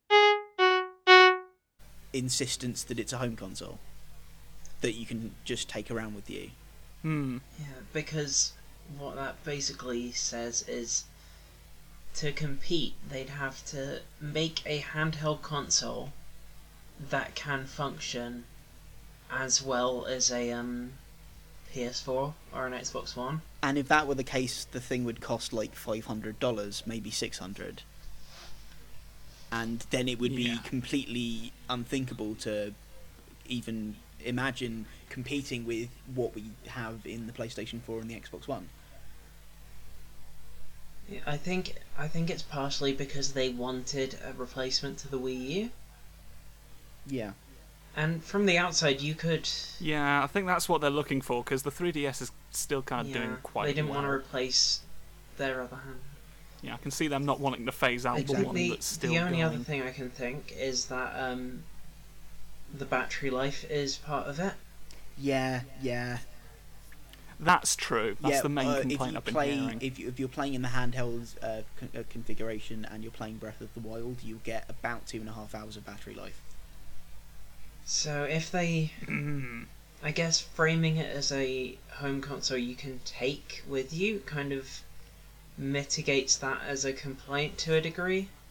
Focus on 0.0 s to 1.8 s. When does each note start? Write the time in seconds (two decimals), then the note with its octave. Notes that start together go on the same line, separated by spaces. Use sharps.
0.11 G#4
0.59 F#4
1.08 F#4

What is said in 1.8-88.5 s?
insistence that it's a home console that you can just take around with you. Hmm. Yeah, because what that basically says is to compete, they'd have to make a handheld console that can function as well as a um, PS4 or an Xbox One. And if that were the case, the thing would cost like five hundred dollars, maybe six hundred, and then it would Yeah. be completely unthinkable to even imagine competing with what we have in the PlayStation Four and the Xbox One. Yeah, I think I think it's partially because they wanted a replacement to the Wii U, Yeah, and from the outside you could. Yeah, I think that's what they're looking for because the 3DS is still kind of yeah, doing quite well. they didn't well. want to replace their other hand. Yeah, I can see them not wanting to phase out I the one that's still the only going. other thing I can think is that um, the battery life is part of it. yeah, yeah. That's true. That's yeah, the main uh, complaint if you I've been play, hearing. If, you, if you're playing in the handheld uh, con- uh, configuration and you're playing Breath of the Wild, you get about two and a half hours of battery life. So if they, I guess, framing it as a home console you can take with you kind of mitigates that as a complaint to a degree.